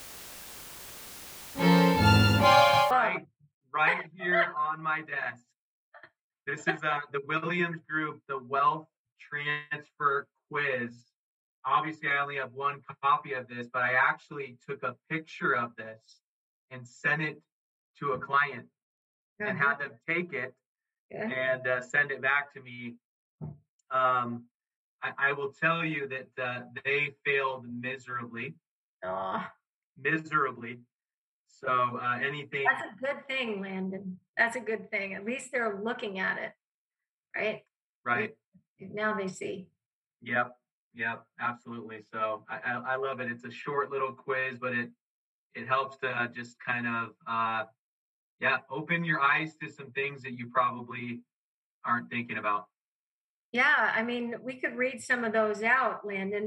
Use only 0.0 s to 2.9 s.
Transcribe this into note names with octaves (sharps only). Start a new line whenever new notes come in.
F3 C#4 A4 A#4 C5
G#1 E2 A5 F6
C#5 D5 F5 G5 G#5 C6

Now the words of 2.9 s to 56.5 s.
Right right here on my desk. This is uh, the Williams Group, the Wealth Transfer Quiz. Obviously, I only have one copy of this, but I actually took a picture of this and sent it to a client and had them take it and uh, send it back to me. Um, I, I, will tell you that uh, they failed miserably. Oh. Miserably. So uh, anything. That's a good thing, Landon. That's a good thing. At least they're looking at it, right? Right. Now they see. Yep. Yep. Absolutely. So I, I, I love it. It's a short little quiz, but it it helps to just kind of uh, yeah open your eyes to some things that you probably aren't thinking about. Yeah, I mean, we could read some of those out, Landon.